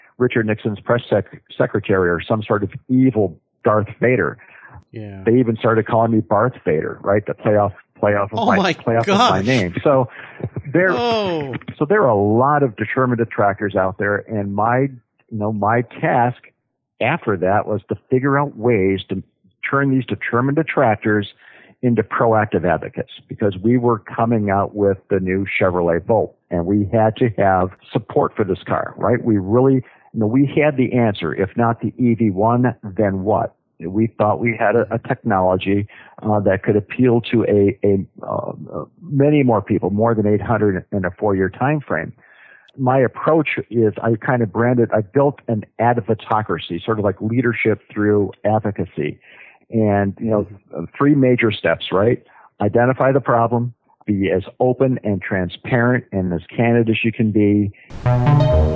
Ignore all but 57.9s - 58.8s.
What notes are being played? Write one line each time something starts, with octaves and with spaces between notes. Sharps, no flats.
B2
D3
D#5
D#2